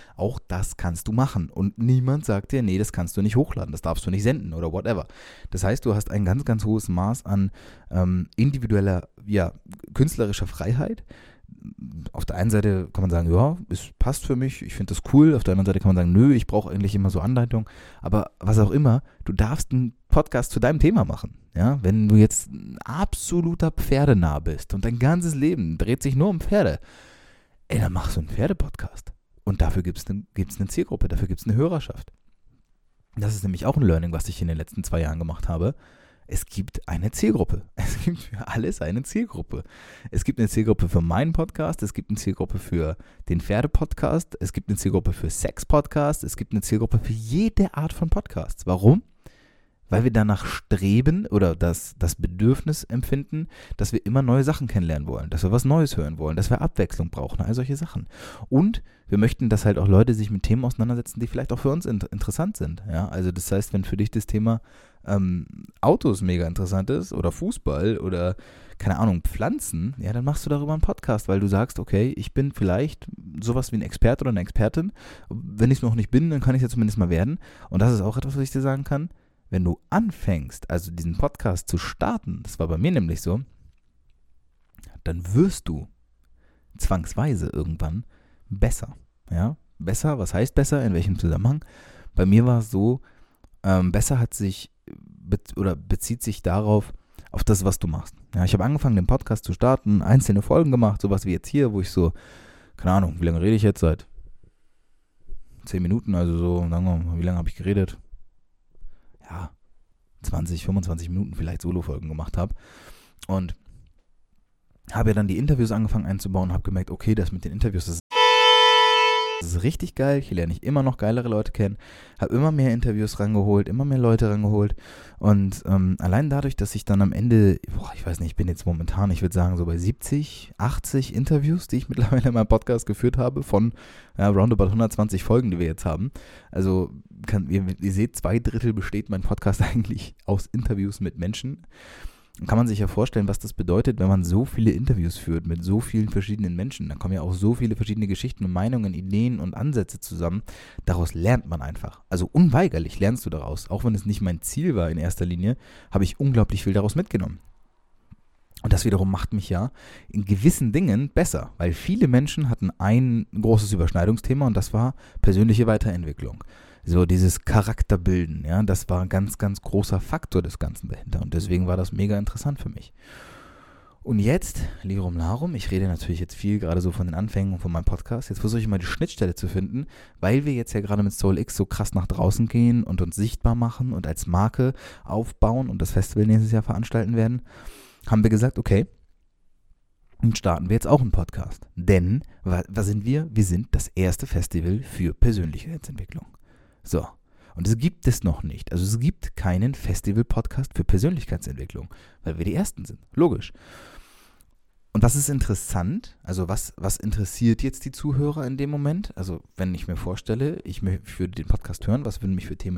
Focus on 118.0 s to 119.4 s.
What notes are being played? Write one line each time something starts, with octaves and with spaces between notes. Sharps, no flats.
A4 B4